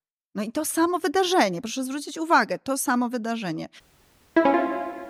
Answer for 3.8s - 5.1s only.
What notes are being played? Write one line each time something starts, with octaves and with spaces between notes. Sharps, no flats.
E4
C#4
F4